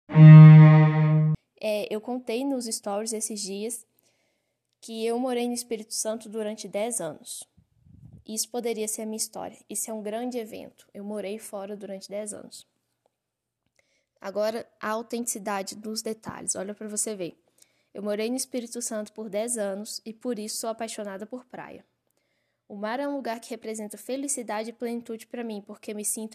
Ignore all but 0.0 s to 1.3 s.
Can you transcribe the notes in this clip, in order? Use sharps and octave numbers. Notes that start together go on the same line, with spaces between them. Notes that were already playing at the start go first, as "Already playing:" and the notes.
D#3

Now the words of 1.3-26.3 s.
É, eu contei nos stories esses dias que eu morei no Espírito Santo durante 10 anos. Isso poderia ser a minha história. Isso é um grande evento. Eu morei fora durante 10 anos. Agora, a autenticidade dos detalhes. Olha para você ver. Eu morei no Espírito Santo por 10 anos e por isso sou apaixonada por praia. O mar é um lugar que representa felicidade e plenitude para mim, porque me sinto